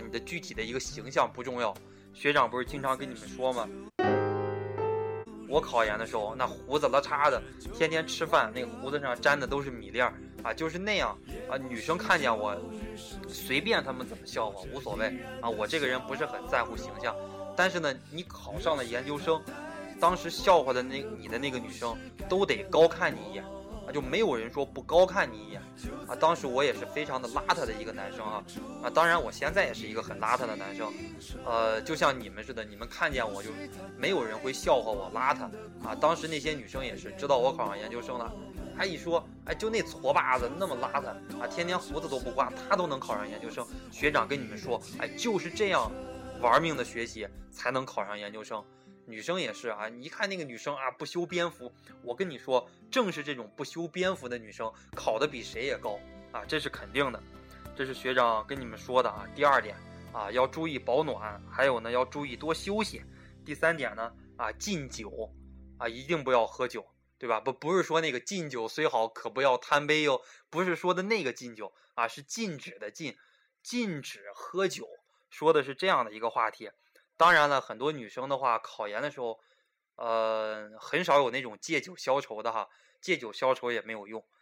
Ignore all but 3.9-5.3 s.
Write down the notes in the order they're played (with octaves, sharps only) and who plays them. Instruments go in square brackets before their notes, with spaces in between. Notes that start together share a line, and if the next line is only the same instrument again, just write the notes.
[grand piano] F#4
G#2 D#3 G#3 C4 G4
A4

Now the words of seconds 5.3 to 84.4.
我考研的时候那胡子拉碴的，天天吃饭那个胡子上粘的都是米粒儿啊，就是那样啊！女生看见我，随便他们怎么笑话无所谓啊！我这个人不是很在乎形象。但是呢，你考上了研究生，当时笑话的那你的那个女生都得高看你一眼啊，就没有人说不高看你一眼啊。当时我也是非常的邋遢的一个男生啊啊，当然我现在也是一个很邋遢的男生，呃，就像你们似的，你们看见我就没有人会笑话我邋遢啊。当时那些女生也是知道我考上研究生了，还一说，哎，就那矬把子那么邋遢啊，天天胡子都不刮，他都能考上研究生。学长跟你们说，哎，就是这样。玩命的学习才能考上研究生，女生也是啊！你一看那个女生啊，不修边幅，我跟你说，正是这种不修边幅的女生考的比谁也高啊，这是肯定的。这是学长跟你们说的啊。第二点啊，要注意保暖，还有呢，要注意多休息。第三点呢，啊，禁酒啊，一定不要喝酒，对吧？不，不是说那个禁酒虽好，可不要贪杯哟，不是说的那个禁酒啊，是禁止的禁，禁止喝酒。说的是这样的一个话题，当然了，很多女生的话，考研的时候，呃，很少有那种借酒消愁的哈，借酒消愁也没有用。